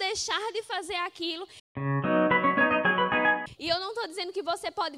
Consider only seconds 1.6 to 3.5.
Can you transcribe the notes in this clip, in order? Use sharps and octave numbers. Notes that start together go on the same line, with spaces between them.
C#3
F#3 B3 D#4
F#3 B4 B5
C#4 C#5
B3 C#4 D#4 C#5
D#4 D#5
F#3 G#4 G#5
B4 B5
B3 D#4 G#4 G#5
G#4 G#5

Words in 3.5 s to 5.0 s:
E eu não estou dizendo que você pode